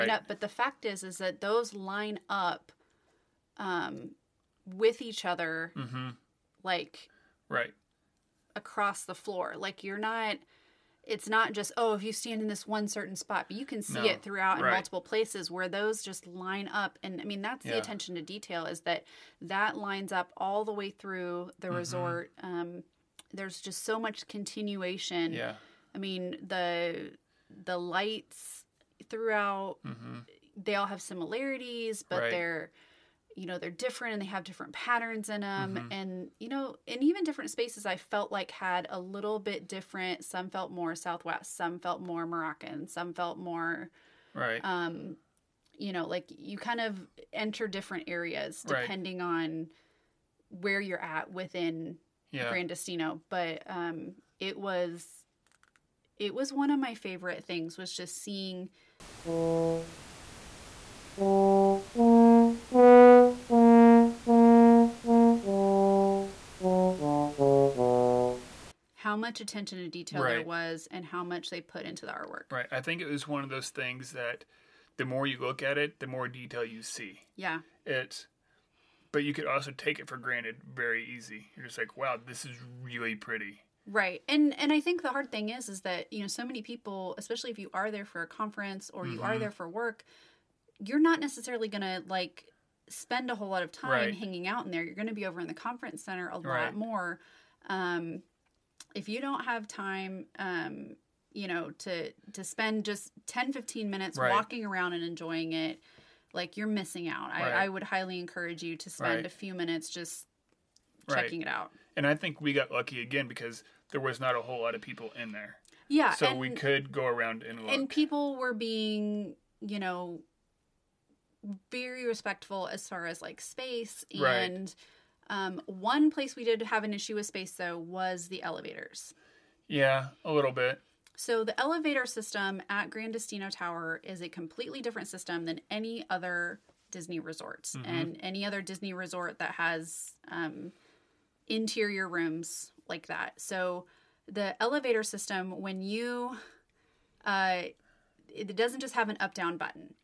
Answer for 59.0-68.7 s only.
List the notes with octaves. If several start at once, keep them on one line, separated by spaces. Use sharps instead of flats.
E3
G3
A#3
B3
A#3
A#3
A#3
G3
F#3
D3
C#3
B2